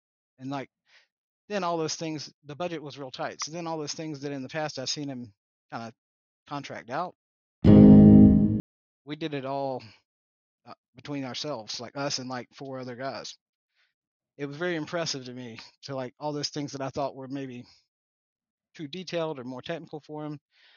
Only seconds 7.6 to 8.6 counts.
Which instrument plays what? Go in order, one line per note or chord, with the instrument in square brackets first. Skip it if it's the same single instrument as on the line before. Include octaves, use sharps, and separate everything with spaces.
[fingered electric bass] D1 G#1 G#2 D#3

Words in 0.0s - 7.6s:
and like then all those things, the budget was real tight. So then all those things that in the past I've seen him kind of contract out,